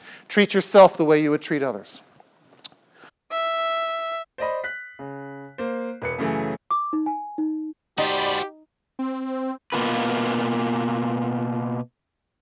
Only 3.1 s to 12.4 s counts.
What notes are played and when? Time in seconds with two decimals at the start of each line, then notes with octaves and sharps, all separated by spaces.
3.31 E5
4.38 C5 D5 D#5 B5
4.64 F#6 B6
4.99 C#3
5.58 A#3 C5
6.02 E1 B4 C#7
6.18 F#2 C#3 E3 A3
6.71 D6
6.93 D#4
7.06 G#5
7.38 D#4
7.98 D#4 F#4 G4 C5 D5 B5
8.99 C4
9.72 B2 A#3 F4 B4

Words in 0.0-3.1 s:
Treat yourself the way you would treat others.